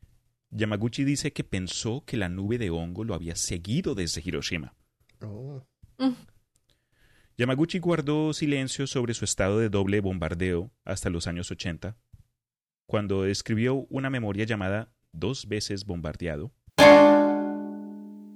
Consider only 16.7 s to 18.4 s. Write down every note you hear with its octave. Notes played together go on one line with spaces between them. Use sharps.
G#3 D4 F4 F#4